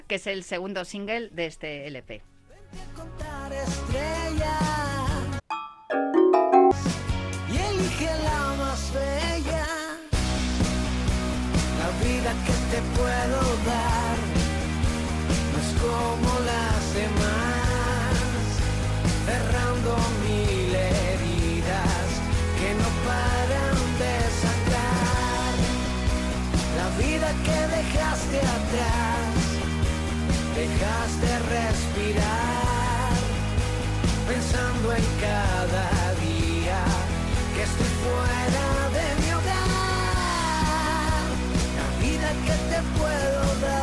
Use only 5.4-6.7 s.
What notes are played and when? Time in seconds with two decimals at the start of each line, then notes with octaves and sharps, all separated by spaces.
5.50 A5 D6 E6
5.90 C#4 G#4 A#4 B4 D5 D#5
6.14 E4 F#4 G#4 C#5
6.33 A4 A#4 E5 F5 G#5 B5
6.52 C#4 F#4 G4 A#4 F#5 G5